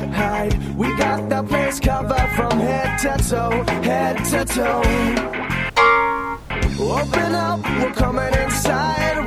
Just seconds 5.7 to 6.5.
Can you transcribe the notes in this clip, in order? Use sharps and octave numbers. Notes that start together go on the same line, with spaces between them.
C#4 A#4 C6 D6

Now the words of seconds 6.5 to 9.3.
Open up, we're coming inside.